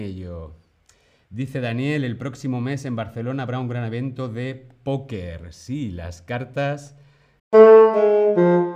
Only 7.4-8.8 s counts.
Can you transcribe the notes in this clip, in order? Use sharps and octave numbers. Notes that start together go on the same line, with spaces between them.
A3
G#3
F3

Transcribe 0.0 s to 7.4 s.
ello. Dice Daniel, el próximo mes en Barcelona habrá un gran evento de póker. Sí, las cartas,